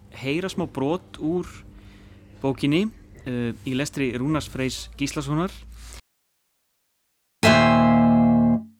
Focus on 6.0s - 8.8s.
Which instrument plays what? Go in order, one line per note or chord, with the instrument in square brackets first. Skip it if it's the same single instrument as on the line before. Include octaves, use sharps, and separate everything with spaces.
[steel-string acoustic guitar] D#2 A#2 C5 E5 G#5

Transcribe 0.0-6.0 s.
heyra smá brot úr bókinni uh, í lestri Rúnars Freys Gíslassonar